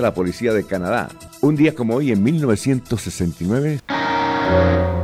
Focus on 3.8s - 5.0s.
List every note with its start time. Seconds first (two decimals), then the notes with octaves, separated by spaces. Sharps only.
3.90 C#4 D#4 A#4
4.45 F2 F#3